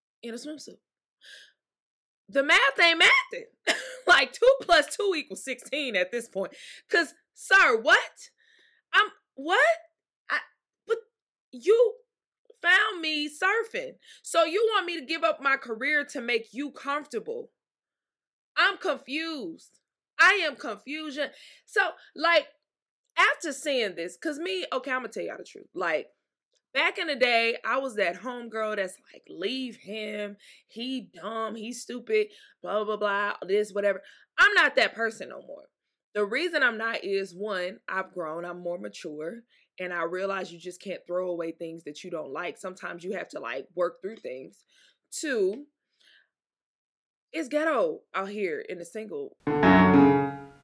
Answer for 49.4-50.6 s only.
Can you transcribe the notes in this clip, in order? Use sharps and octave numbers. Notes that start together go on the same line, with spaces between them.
D3
F#2 F#3
D3
C#3